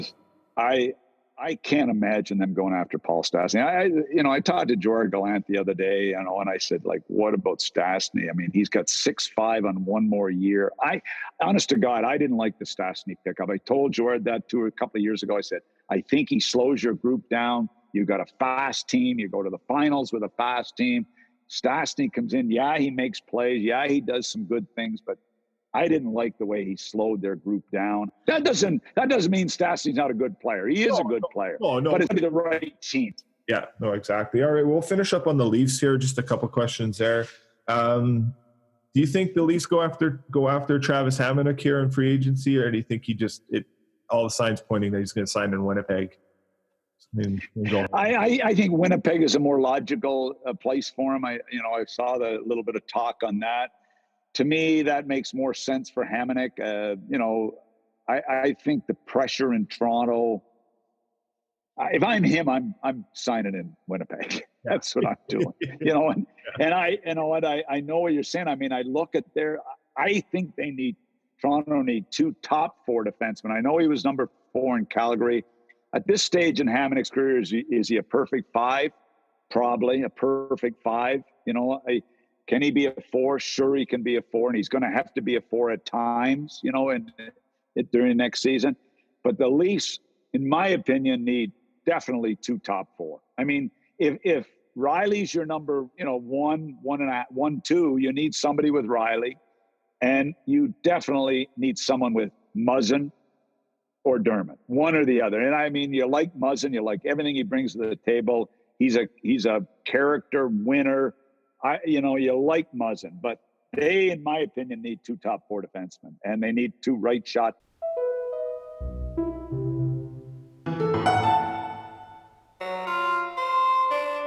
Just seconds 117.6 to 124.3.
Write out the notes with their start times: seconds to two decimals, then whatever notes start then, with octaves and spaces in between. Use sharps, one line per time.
117.82 E5
117.97 B4
118.32 D#5
118.81 B1
119.17 E4
119.52 C3
119.79 C3
120.66 E3
120.80 A4
120.94 A2
121.06 F#5
121.23 A5
122.60 F#3
122.87 F4
123.37 C5
123.91 D4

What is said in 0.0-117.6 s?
Jeez. I I can't imagine them going after Paul Stastny. I, you know, I talked to Gerard Gallant the other day, you know, and I said, like, what about Stastny? I mean, he's got six five on one more year. I, honest to God, I didn't like the Stastny pickup. I told Gerard that to a couple of years ago. I said, I think he slows your group down. You've got a fast team. You go to the finals with a fast team. Stastny comes in. Yeah, he makes plays. Yeah, he does some good things, but I didn't like the way he slowed their group down. That doesn't that doesn't mean Stastny's not a good player. He is no, a good player. Oh No, no, but it's the right team. Yeah, no, exactly. All right, we'll finish up on the Leafs here. Just a couple questions there. Um, do you think the Leafs go after go after Travis Hamonic here in free agency, or do you think he just it all the signs pointing that he's going to sign in Winnipeg? I, I, I, think Winnipeg is a more logical uh, place for him. I you know I saw the little bit of talk on that to me, that makes more sense for Hamonic. Uh, you know, I, I, think the pressure in Toronto. If I'm him, I'm I'm signing in Winnipeg. That's what I'm doing. you know, and, and I you know what I, I know what you're saying. I mean, I look at their. I think they need Toronto need two top four defensemen. I know he was number four in Calgary. At this stage in Hamonic's career, is he, is he a perfect five? Probably a perfect five. You know, I, can he be a four? Sure, he can be a four, and he's going to have to be a four at times, you know, in during next season. But the Leafs, in my opinion, need definitely two top four. I mean, if if Rielly's your number, you know, one, one and a, one, two, you need somebody with Rielly, and you definitely need someone with Muzzin or Dermott, one or the other. And I mean, you like Muzzin, you like everything he brings to the table he's a he's a character winner. I you know you like Muzzin, but they, in my opinion, need two top four defensemen, and they need two right shot